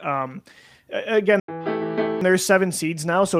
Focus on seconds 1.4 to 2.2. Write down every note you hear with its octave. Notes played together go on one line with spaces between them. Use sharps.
E3
A3 E4 G4
E3
A3 E4 G4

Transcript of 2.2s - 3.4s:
there's seven seeds now, so